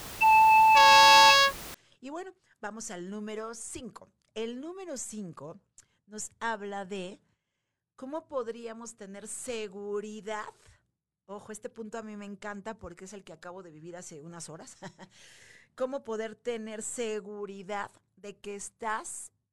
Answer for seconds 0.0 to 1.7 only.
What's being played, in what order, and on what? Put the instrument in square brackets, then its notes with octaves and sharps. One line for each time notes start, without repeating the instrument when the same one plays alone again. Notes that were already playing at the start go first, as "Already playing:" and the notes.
[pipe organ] A5
[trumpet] C#5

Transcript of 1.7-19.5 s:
Y bueno, vamos al número 5. El número 5 nos habla de ¿cómo podríamos tener seguridad? Ojo, este punto a mí me encanta porque es el que acabo de vivir hace unas horas. ¿Cómo poder tener seguridad de que estás